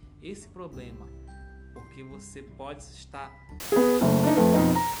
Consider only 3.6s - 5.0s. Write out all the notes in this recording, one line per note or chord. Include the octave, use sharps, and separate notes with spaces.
B3 G#4
F#1 A3
D4 D#4
F2 A3 B4
F2 B2 D#4
A#5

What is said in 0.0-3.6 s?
esse problema, porque você pode estar